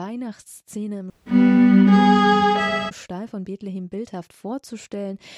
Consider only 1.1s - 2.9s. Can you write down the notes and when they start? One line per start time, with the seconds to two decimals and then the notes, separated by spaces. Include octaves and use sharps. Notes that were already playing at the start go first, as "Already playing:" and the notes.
1.28 G3 B3
1.91 G#4
2.59 E5